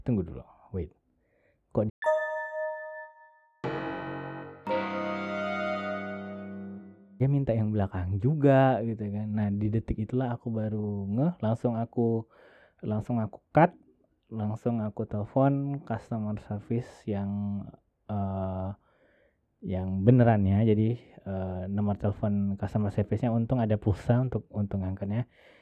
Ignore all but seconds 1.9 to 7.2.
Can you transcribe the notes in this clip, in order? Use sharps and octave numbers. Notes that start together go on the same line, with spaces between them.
D#5 A#5 A6
F#1
G2 E4 C5 D#5 F5 F#5 A#5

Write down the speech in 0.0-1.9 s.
tunggu dulu, wait. Kok